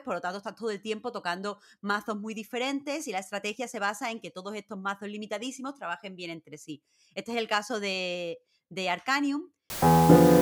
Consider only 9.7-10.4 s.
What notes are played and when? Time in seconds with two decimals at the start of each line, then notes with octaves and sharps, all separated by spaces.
9.82 E2
10.09 D3 F3 B3